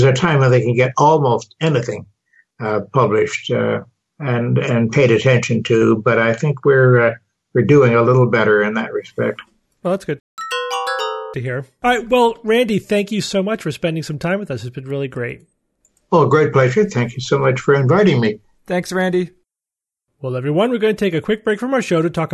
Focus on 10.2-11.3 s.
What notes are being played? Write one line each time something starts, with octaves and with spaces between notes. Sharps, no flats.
E6 A#6
B4 C6 F#6 A#6 E7 F7
G5 B5 C#6 D6 F7
C5 E6 F#6 G#6
A4 A#5 D#6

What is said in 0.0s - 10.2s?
a time when they could get almost anything uh, published uh, and and paid attention to, but I think we're uh, we're doing a little better in that respect. Well, that's good